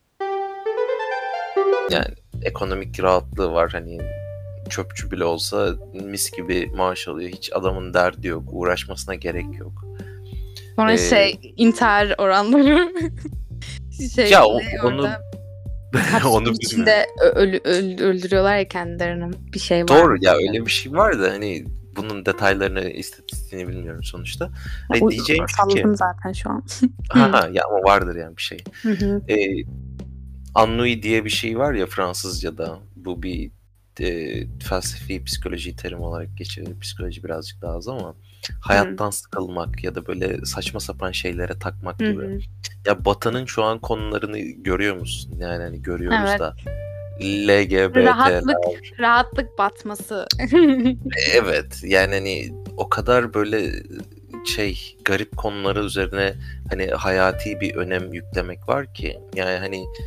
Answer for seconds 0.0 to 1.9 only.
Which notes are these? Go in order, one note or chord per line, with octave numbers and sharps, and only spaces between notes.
G4
A4
B4
C5
A5
G5
F5
G4
B4